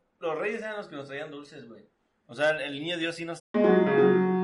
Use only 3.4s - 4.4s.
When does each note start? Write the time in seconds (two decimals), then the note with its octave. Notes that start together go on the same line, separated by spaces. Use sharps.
3.54 G#3
3.64 F#3
3.86 C#3
3.98 F#3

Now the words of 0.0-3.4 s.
los reyes eran los que nos traían dulces, güey. O sea, el niño Dios sí nos